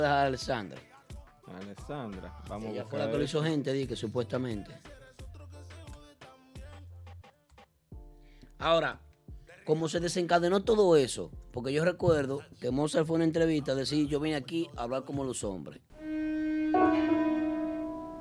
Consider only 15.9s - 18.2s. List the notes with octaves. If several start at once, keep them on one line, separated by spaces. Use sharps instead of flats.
D#4
F#4
E4
E4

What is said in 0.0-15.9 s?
dejar a Alessandra? Alessandra, vamos a Ella fue buscar la que lo hizo gente, di que supuestamente. Ahora, como se desencadenó todo eso, porque yo recuerdo que Mozart fue una entrevista a decir, yo vine aquí a hablar como los hombres,